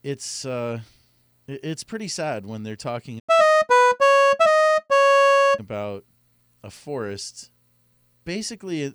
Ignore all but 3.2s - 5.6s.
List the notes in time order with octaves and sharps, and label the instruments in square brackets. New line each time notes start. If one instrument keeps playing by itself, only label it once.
[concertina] E5
D#5
B4
C#5
E5
D#5
C#5